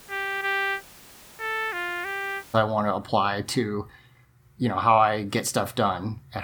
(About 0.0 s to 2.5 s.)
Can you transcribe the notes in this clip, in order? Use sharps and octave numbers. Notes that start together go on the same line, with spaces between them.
G4
G4
A4
F4
G4